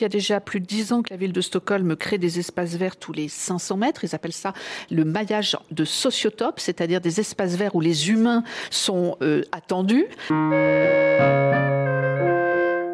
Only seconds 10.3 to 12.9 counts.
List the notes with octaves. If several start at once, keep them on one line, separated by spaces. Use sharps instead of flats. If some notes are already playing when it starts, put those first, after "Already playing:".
Already playing: D#3
C#5
D#3
C#3
C#3 D5
C#5
C5
C5
F3 C#5
C5
F3